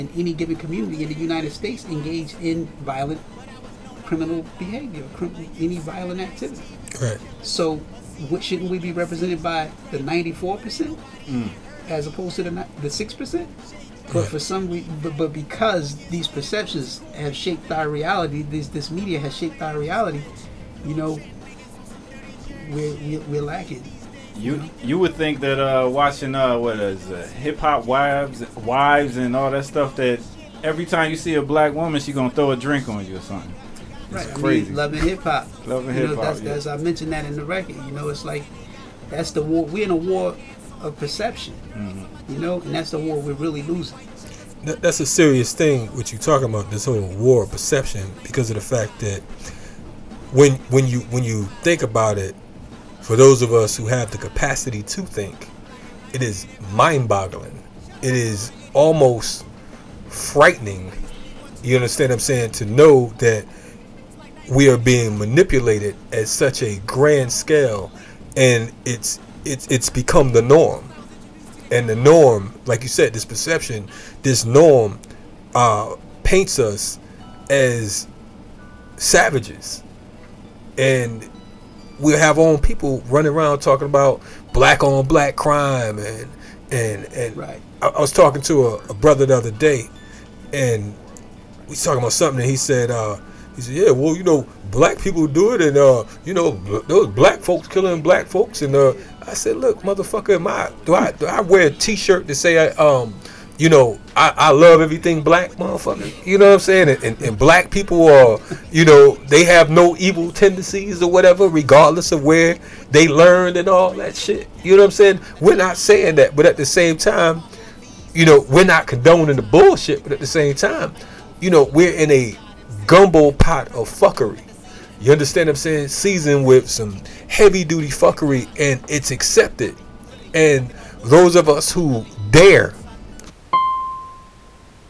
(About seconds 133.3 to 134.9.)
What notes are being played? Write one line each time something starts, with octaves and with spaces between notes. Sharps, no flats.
C6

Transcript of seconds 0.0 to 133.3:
in any given community in the United States engage in violent criminal behavior, crim- any violent activity. Right. So, what shouldn't we be represented by the 94% as opposed to the the 6%? But for some but, but because these perceptions have shaped our reality, this this media has shaped our reality, you know, we're, we're, we're lacking. You you would think that uh, watching uh, what is uh, hip hop wives wives and all that stuff that every time you see a black woman she gonna throw a drink on you or something. Right. I crazy. mean, loving hip hop. Loving You know, hip-hop, That's, yeah. that's I mentioned that in the record. You know, it's like that's the war. We're in a war of perception. Mm-hmm. You know, and that's the war we're really losing. That, that's a serious thing. What you're talking about? This whole war of perception because of the fact that when when you when you think about it, for those of us who have the capacity to think, it is mind-boggling. It is almost frightening. You understand what I'm saying? To know that we are being manipulated at such a grand scale, and it's it's it's become the norm. And the norm, like you said, this perception, this norm, uh, paints us as savages, and we'll have our own people running around talking about black on black crime and and and Right. I, I was talking to a, a brother the other day, and we was talking about something, and he said, uh, he said, yeah, well, you know, black people do it, and uh, you know, those black folks killing black folks, and uh, I said, look, motherfucker, am I do I do I wear a T-shirt to say I um. You know, I, I love everything black, motherfucker. You know what I'm saying? And, and, and black people are, you know, they have no evil tendencies or whatever, regardless of where they learned and all that shit. You know what I'm saying? We're not saying that, but at the same time, you know, we're not condoning the bullshit, but at the same time, you know, we're in a gumbo pot of fuckery. You understand what I'm saying? Seasoned with some heavy duty fuckery, and it's accepted. And those of us who dare,